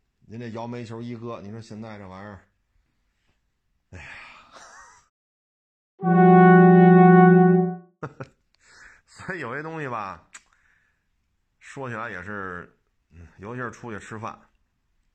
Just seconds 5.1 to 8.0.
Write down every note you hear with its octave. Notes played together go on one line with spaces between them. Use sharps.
F3 G3 F#4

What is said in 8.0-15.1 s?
所以有些东西吧，说起来也是，嗯，尤其是出去吃饭，